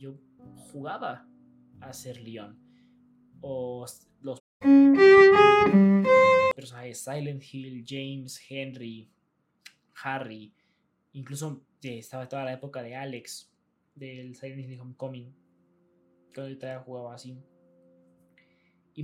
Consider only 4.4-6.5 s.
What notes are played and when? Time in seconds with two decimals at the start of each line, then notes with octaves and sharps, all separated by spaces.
4.63 C#4
4.97 G4
5.34 G#4
5.70 G3
6.07 C5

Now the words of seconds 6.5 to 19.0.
personajes Silent Hill, James, Henry, Harry. Incluso estaba toda la época de Alex, del Silent Hill Homecoming. Que ahorita jugaba así. Y